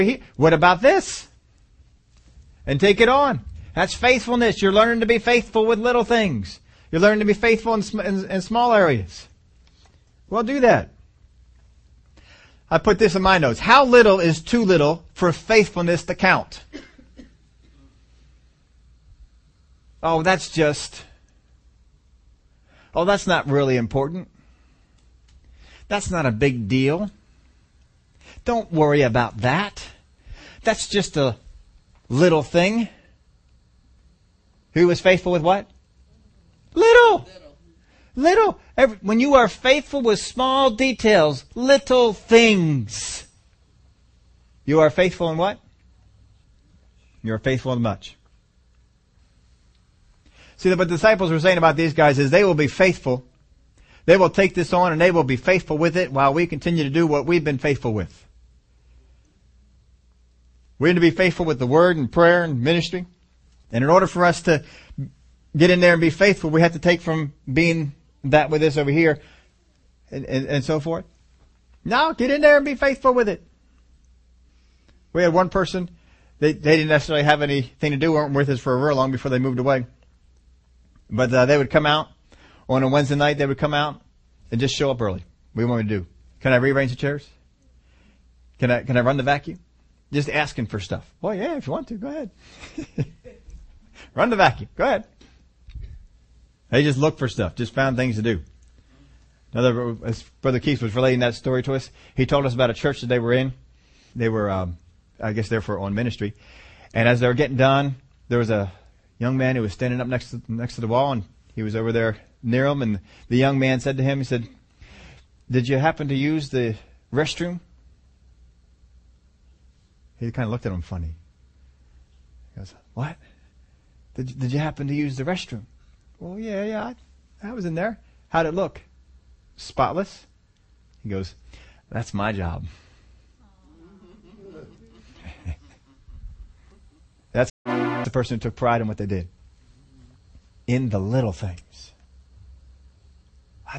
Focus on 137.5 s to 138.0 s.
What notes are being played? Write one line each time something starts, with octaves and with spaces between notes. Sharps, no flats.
B2 B3 D4 F4